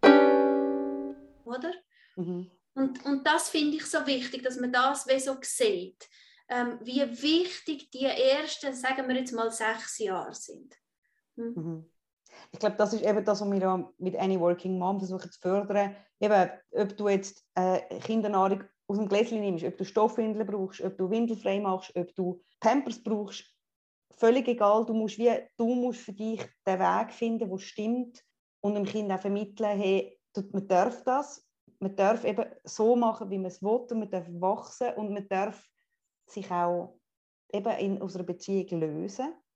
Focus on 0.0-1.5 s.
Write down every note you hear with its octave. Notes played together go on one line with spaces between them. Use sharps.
C#4 D4 G4 B4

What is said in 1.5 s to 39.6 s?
oder? Mhm. Und, und das finde ich so wichtig, dass man das wie so sieht, ähm, wie wichtig die ersten, sagen wir jetzt mal, sechs Jahre sind. Hm? Mhm. Ich glaube, das ist eben das, was wir mit Any Working Mom versuchen zu fördern. Eben, ob du jetzt äh, Kindernahrung aus dem Gläschen nimmst, ob du Stoffwindeln brauchst, ob du Windelfrei machst, ob du Pampers brauchst, völlig egal. Du musst, wie, du musst für dich den Weg finden, der stimmt und dem Kind auch vermitteln, hey, man darf das man darf eben so machen, wie man es will und man darf wachsen und man darf sich auch eben in unserer Beziehung lösen,